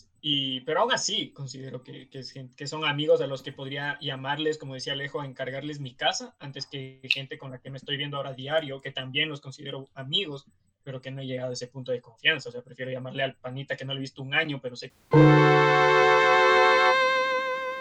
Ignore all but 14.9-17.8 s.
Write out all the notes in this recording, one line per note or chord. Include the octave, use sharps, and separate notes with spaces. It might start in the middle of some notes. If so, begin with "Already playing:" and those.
D3 D#4 F#4 A4 B4 C5